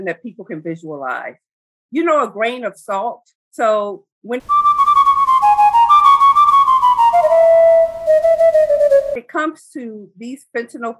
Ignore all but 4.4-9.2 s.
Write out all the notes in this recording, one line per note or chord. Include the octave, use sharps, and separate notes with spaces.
D6
D6
C#6
D6
C#6
C#6
C#6
C6
G#5
G#5
A#5
D6
C#6
C#6
D6
D6
C#6
C6
B5
A#5
F5
D#5
E5
D#5
E5
E5
D#5
D5
D5
C#5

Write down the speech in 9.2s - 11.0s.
it comes to these fentanyl